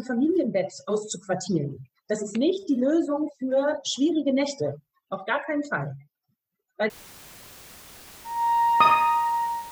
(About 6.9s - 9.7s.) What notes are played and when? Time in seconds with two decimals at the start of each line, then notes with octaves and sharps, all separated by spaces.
8.26 A#5
8.80 D#6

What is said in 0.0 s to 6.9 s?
Familienbett auszuquartieren. Das ist nicht die Lösung für schwierige Nächte. Auf gar keinen Fall. Weil